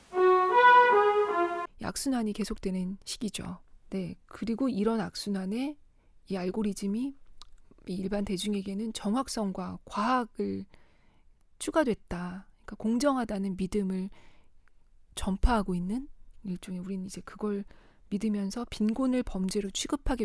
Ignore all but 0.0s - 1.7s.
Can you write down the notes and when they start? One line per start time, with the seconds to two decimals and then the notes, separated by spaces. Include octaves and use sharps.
0.15 F#4
0.54 B4
0.94 G#4
1.32 F4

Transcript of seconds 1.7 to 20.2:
약순환이 계속되는 시기죠. 네. 그리고 이런 악순환에 이 알고리즘이 일반 대중에게는 정확성과 과학을 추가됐다. 그러니까 공정하다는 믿음을 전파하고 있는 일종의 우리는 이제 그걸 믿으면서 빈곤을 범죄로 취급하게